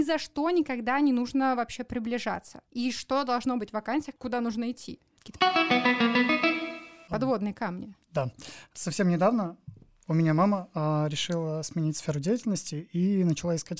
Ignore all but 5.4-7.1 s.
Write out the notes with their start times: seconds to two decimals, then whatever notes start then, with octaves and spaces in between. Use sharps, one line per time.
5.42 F#4
5.56 E4
5.71 B3
5.85 B3
6.00 A#3
6.15 B3
6.29 D#4
6.43 E4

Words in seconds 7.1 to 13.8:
подводные камни. Да. Совсем недавно у меня мама а, решила сменить сферу деятельности и начала искать